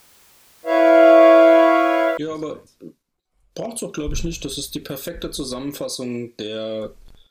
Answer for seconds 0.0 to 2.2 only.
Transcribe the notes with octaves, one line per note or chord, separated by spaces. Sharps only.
E4 B4 C#5 E5 F5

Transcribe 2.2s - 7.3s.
Ja, aber braucht es auch, glaube ich, nicht. Das ist die perfekte Zusammenfassung der